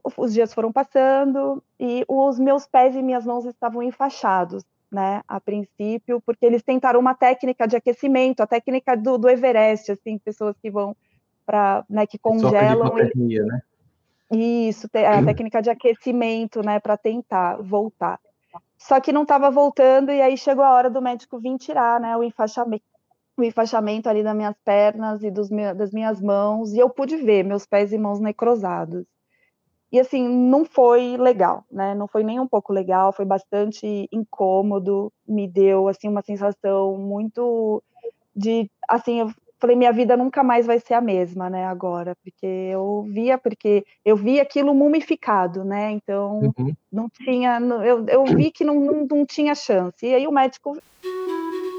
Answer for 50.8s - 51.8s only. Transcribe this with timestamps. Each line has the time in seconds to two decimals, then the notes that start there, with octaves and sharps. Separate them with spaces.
51.03 F#4
51.28 E4
51.52 F#4
51.63 F#4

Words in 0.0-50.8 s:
os dias foram passando e os meus pés e minhas mãos estavam enfaixados, né, a princípio, porque eles tentaram uma técnica de aquecimento, a técnica do, do Everest, assim, pessoas que vão para, né, que congelam. De e... né? Isso, a técnica de aquecimento, né, para tentar voltar. Só que não estava voltando, e aí chegou a hora do médico vir tirar, né, o enfaixamento, o enfaixamento ali das minhas pernas e das minhas mãos, e eu pude ver meus pés e mãos necrosados. E assim, não foi legal, né? Não foi nem um pouco legal, foi bastante incômodo, me deu assim uma sensação muito de assim, eu falei, minha vida nunca mais vai ser a mesma, né, agora, porque eu via, porque eu vi aquilo mumificado, né, então uhum. não tinha, eu, eu vi que não, não, não tinha chance, e aí o médico